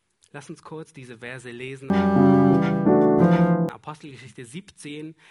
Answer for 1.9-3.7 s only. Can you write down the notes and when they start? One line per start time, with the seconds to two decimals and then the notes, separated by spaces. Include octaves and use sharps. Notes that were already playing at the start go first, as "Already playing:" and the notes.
Already playing: F#2 G3
2.16 C#3 F#3
2.50 E3
2.85 A3 D4 F#4
3.19 E3 F3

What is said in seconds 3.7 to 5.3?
Apostelgeschichte 17,